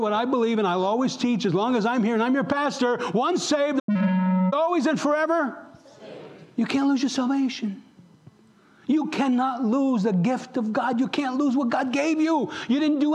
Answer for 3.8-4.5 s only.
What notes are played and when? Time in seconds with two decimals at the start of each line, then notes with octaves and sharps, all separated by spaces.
3.88 G#3
3.95 F#3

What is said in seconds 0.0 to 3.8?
what I believe, and I'll always teach as long as I'm here and I'm your pastor. Once saved,